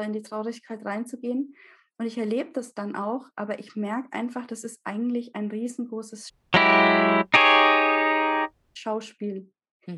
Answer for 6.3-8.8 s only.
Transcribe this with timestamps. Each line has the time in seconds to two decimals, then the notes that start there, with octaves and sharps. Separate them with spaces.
6.54 F#3 G#3 E4 G4
7.34 D#4 G4 G#4 C#5